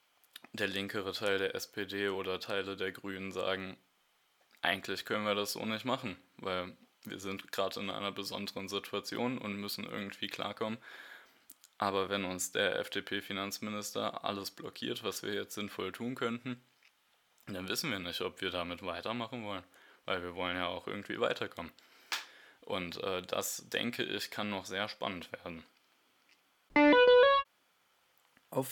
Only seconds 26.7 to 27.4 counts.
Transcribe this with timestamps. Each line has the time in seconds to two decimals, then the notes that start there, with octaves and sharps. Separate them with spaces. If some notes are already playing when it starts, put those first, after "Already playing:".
26.76 D4
26.93 B4
27.07 B4
27.23 C#5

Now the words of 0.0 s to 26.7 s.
der linkere Teil der SPD oder Teile der Grünen sagen, eigentlich können wir das so nicht machen, weil wir sind gerade in einer besonderen Situation und müssen irgendwie klarkommen. Aber wenn uns der FDP-Finanzminister alles blockiert, was wir jetzt sinnvoll tun könnten, dann wissen wir nicht, ob wir damit weitermachen wollen, weil wir wollen ja auch irgendwie weiterkommen. Und äh, das, denke ich, kann noch sehr spannend werden.